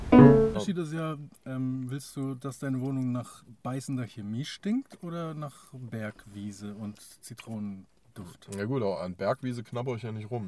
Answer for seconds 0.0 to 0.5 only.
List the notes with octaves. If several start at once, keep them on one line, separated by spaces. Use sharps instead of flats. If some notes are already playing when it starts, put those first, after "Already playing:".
B3
C#3
A3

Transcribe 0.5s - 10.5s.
Unterschied ist ja, ähm, willst du, dass deine Wohnung nach beißender Chemie stinkt oder nach Bergwiese und Zitronenduft? Ja gut, aber an Bergwiese knabber ich ja nicht rum.